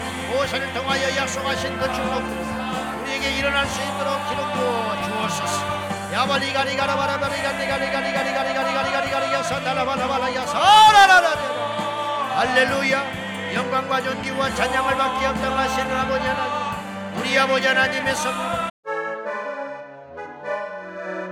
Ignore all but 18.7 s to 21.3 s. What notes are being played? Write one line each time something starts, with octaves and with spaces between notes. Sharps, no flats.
E3 A4 C#5
A3
G#3 B4 D5
C#4
C#3
C#3
E2
G#4 B4
D3
G#3 B4 D5
F#2
E4
F#3